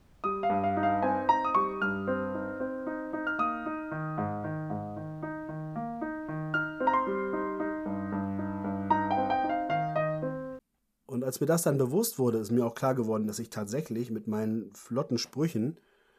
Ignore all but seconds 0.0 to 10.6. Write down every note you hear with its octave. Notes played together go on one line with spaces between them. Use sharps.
G3 D#6
F5
G2
F5
D#4
F5
C4 G#5
D#4 A#5
D#6
G3 C#6
G2 F6
C4
D#4
C4
D#4
D#4
F6
A#3 D#6
D#4
D#3
G#2
D#3
G#2
D#3
D#4
D#3
A#3
D#4
D#3
D#4 F6
C4
A#5
C6
G3
D#4
D#4
G2
G2
D#4
G2
D#4 A#5
G5
C4
G5
D#4
F5
D#3 F5
D#3 D#5
C4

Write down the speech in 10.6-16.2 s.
Und als mir das dann bewusst wurde, ist mir auch klar geworden, dass ich tatsächlich mit meinen flotten Sprüchen